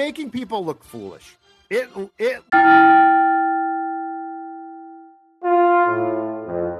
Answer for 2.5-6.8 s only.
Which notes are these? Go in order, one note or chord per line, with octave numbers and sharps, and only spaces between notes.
E4 G5 F6 A6
F4
A2
F2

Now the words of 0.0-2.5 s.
making people look foolish. It it